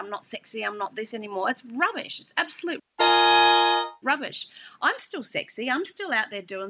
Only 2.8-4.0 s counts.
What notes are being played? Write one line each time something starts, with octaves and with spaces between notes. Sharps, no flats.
F4 A#4 D#5 G#5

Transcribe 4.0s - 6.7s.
rubbish. I'm still sexy. I'm still out there doing